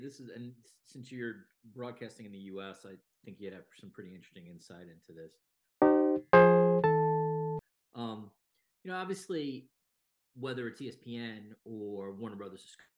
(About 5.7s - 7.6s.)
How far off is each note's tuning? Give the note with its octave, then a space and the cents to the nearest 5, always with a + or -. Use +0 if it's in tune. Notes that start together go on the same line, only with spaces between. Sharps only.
D#4 -35 G4 -35 C5 +0
F3 +0 G#4 +0 C5 +20
D#3 +25 A4 -5 A5 +0